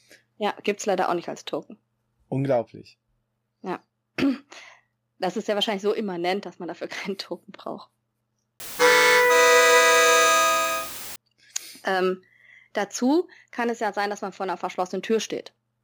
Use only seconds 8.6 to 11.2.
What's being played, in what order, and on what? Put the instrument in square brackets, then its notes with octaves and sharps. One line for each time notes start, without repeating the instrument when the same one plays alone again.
[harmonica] D#3 G3 A4 [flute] B4
[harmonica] C4 E4 D#6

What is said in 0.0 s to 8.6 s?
Ja, gibt's leider auch nicht als Token. Unglaublich. Ja. Das ist ja wahrscheinlich so immanent, dass man dafür keinen Token braucht.